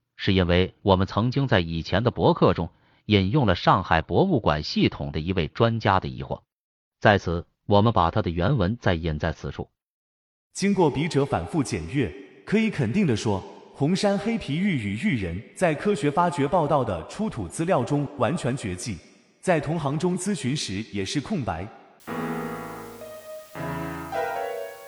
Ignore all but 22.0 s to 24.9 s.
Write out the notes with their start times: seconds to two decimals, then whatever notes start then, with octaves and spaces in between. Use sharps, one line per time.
22.07 A1 A2 A#3 B3 G#4
23.01 D#5
23.55 E2 C#3 E4
24.12 A#4 B4 E5 F5 G5
24.36 C#5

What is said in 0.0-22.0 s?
是因为我们曾经在以前的博客中引用了上海博物馆系统的一位专家的疑惑，在此我们把他的原文再引在此处。经过笔者反复检阅，可以肯定的说，红山黑皮玉与玉人在科学发掘报道的出土资料中完全绝迹，在同行中咨询时也是空白。